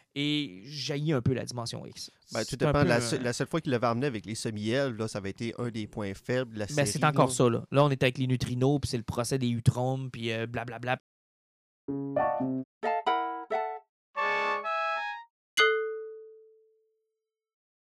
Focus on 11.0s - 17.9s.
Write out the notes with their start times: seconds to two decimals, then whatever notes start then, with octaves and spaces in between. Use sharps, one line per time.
11.88 C#3
12.16 D5 D#5 F5 F#5 A5 C#6
12.40 C3 C4
12.83 A4 D#5 F5 A5
13.06 E4 A#4 F#5 B5
13.50 A4 E5 F#5 A5
14.17 G#3 D5 A5 C#6
14.65 E5 G#5
14.96 A#5
15.57 A4 D#6 F#6 C7 F#7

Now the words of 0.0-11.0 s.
et jaillit un peu la dimension X. Ben, tout C'est dépend. La, euh, la seule fois qu'il l'avait amené avec les semi-ailes, là, ça avait été un des points faibles de la Ben, c'est encore là. ça, là. Là, on est avec les neutrinos, puis c'est le procès des Utromes, puis euh, blablabla.